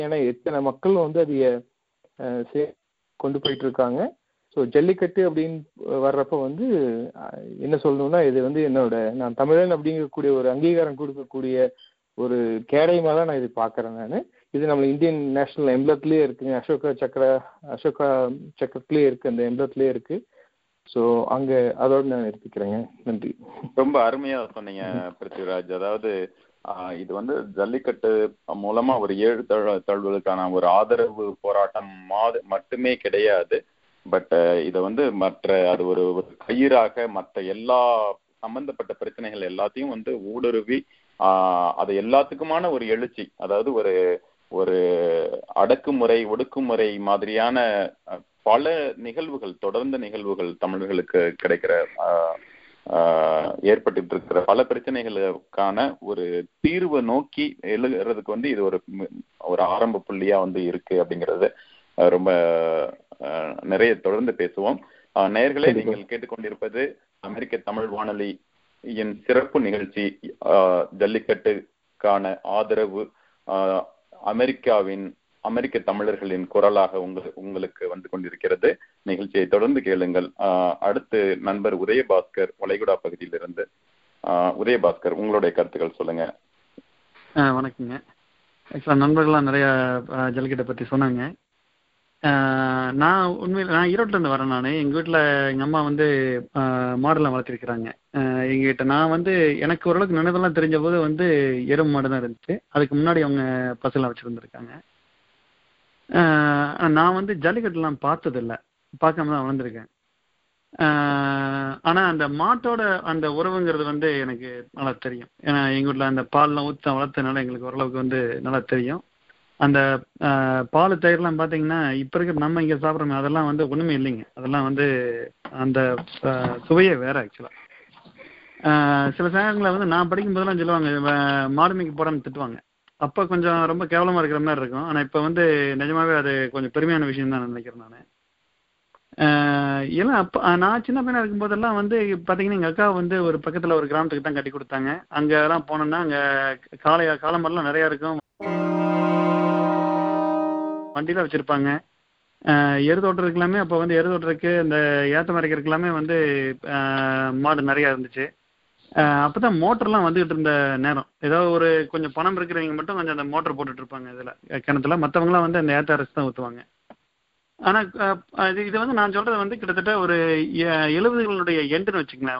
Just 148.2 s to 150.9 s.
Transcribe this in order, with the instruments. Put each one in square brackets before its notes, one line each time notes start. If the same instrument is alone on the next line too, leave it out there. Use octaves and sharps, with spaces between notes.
[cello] F3 [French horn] G3 [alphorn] D#4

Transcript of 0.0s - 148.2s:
ஏன்னா எத்தனை மக்களும் வந்து அதைய சே- கொண்டு போயிட்டு இருக்காங்க ஸோ ஜல்லிக்கட்டு அப்படின்னு வர்றப்ப வந்து என்ன சொல்லணும்னா இது வந்து என்னோட நான் தமிழன் அப்படிங்கக்கூடிய ஒரு அங்கீகாரம் கொடுக்கக்கூடிய ஒரு கேடயமா தான் நான் இது பார்க்குறேன் நான். இது நம்ம இந்தியன் நேஷனல் எம்ப்ளத்லயே இருக்குங்க. அசோகா சக்கர அசோகா சக்கரத்திலேயே இருக்கு. அந்த எம்ப்ளத்லயே இருக்கு. ஸோ அங்க அதோட நான் எடுத்துக்கிறேங்க. நன்றி. ரொம்ப அருமையா சொன்னீங்க பிருத்திவிராஜ் அதாவது இது வந்து ஜல்லிக்கட்டு மூலமா ஒரு ஏழு தழு தழுவலுக்கான ஒரு ஆதரவு போராட்டம் மாது மட்டுமே கிடையாது. பட் இதை வந்து மற்ற அது ஒரு ஒரு கயிறாக மற்ற எல்லா சம்பந்தப்பட்ட பிரச்சனைகள் எல்லாத்தையும் வந்து ஊடுருவி ஆஹ், அது எல்லாத்துக்குமான ஒரு எழுச்சி. அதாவது ஒரு ஒரு அடக்குமுறை ஒடுக்குமுறை மாதிரியான பல நிகழ்வுகள் தொடர்ந்த நிகழ்வுகள் தமிழர்களுக்கு கிடைக்கிற ஆஹ், ஏற்பட்டுட்டு இருக்கிற பல பிரச்சனைகளுக்கான ஒரு தீர்வை நோக்கி எழுகிறதுக்கு வந்து இது ஒரு ஒரு ஆரம்ப புள்ளியா வந்து இருக்கு அப்படிங்கிறது ரொம்ப நிறைய தொடர்ந்து பேசுவோம் கண்டிப்பா. நீங்கள் கேட்டுக்கொண்டிருப்பது அமெரிக்க தமிழ் வானொலியின் சிறப்பு நிகழ்ச்சி ஜல்லிக்கட்டுக்கான ஆதரவு அமெரிக்காவின் அமெரிக்க தமிழர்களின் குரலாக உங்களுக்கு உங்களுக்கு வந்து கொண்டிருக்கிறது. நிகழ்ச்சியை தொடர்ந்து கேளுங்கள். அடுத்து நண்பர் உதயபாஸ்கர் வளைகுடா பகுதியிலிருந்து. உதயபாஸ்கர் உங்களுடைய கருத்துக்கள் சொல்லுங்க. வணக்கங்க. ஆக்சுவலாக நண்பர்கள்லாம் நிறைய ஜல்லிக்கட்டை பற்றி சொன்னாங்க. நான் உண்மையில் நான் ஈரோட்டிலேருந்து வரேன் நான். எங்கள் வீட்டில் எங்கள் அம்மா வந்து மாடெல்லாம் வளர்த்திருக்கிறாங்க. எங்ககிட்ட நான் வந்து எனக்கு ஓரளவுக்கு நினைவெல்லாம் தெரிஞ்ச போது வந்து எறும்பு மாடு தான் இருந்துச்சு. அதுக்கு முன்னாடி அவங்க பசுலாம் வச்சுருந்துருக்காங்க. நான் வந்து ஜல்லிக்கட்டுலாம் பார்த்ததில்ல. பார்க்காம தான் வளர்ந்துருக்கேன். ஆனால் ஆனா அந்த மாட்டோட அந்த உறவுங்கிறது வந்து எனக்கு நல்லா தெரியும். ஏன்னா எங்க வீட்டில் அந்த பால்லாம் ஊத்த வளர்த்ததுனால எங்களுக்கு ஓரளவுக்கு வந்து நல்லா தெரியும். அந்த பால் தயிர்லாம் பார்த்தீங்கன்னா இப்போ இருக்கிற நம்ம இங்கே சாப்பிட்றோமே அதெல்லாம் வந்து ஒன்றுமே இல்லைங்க. அதெல்லாம் வந்து அந்த சுவையே வேற ஆக்சுவலாக சில சமயங்களில் வந்து நான் படிக்கும் போதெல்லாம் சொல்லுவாங்க மாடுமைக்கு போடாமல் திட்டுவாங்க. அப்ப கொஞ்சம் ரொம்ப கேவலமா இருக்கிற மாதிரி இருக்கும். ஆனா இப்ப வந்து நிஜமாவே அது கொஞ்சம் பெருமையான விஷயம் தான் நினைக்கிறேன் நான். ஏன்னா எல்லாம் அப்ப நான் சின்ன பையனா இருக்கும்போதெல்லாம் வந்து பாத்தீங்கன்னா எங்க அக்கா வந்து ஒரு பக்கத்துல ஒரு கிராமத்துக்கு தான் கட்டி கொடுத்தாங்க. அங்க எல்லாம் போனோம்னா அங்க காலை காலமரம்லாம் நிறைய இருக்கும்.